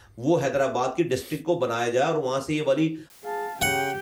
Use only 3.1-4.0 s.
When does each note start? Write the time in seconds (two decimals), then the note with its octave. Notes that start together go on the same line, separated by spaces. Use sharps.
3.24 G#4 F5 A5
3.62 C#3 G4 F#5 G5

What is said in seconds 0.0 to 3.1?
وہ حیدرآباد کی ڈسٹرکٹ کو بنایا جائے اور وہاں سے یہ والی